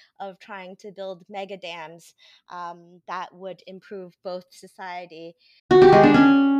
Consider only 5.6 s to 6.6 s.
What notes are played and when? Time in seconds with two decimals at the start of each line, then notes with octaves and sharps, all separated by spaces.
5.71 F#4
5.82 G4
5.93 G#3
6.03 D4
6.14 C#4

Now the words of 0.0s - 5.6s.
of trying to build mega dams um, that would improve both society